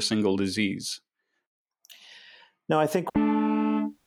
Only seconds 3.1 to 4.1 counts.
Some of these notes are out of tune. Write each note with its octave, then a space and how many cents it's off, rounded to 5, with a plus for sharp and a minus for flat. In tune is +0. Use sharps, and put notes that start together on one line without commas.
A3 -25 D4 +0